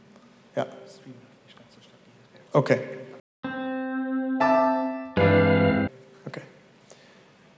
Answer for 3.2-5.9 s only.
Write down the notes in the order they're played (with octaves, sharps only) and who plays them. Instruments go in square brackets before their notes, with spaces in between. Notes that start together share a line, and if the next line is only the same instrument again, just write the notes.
[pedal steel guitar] C4
[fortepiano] E5 A5 D6
[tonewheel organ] G2 E3 F5 [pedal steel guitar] G#3 C4 [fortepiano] D4 B4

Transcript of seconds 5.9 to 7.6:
Okay.